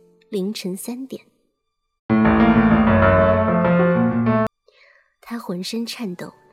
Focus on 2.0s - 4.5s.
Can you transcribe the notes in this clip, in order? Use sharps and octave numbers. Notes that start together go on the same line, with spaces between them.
A2
A1
A#3
A2
A1
F#2
F#2
A3
A3
F3
F3
F#4
A#2
A#2
A3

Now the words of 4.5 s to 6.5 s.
她浑身颤抖，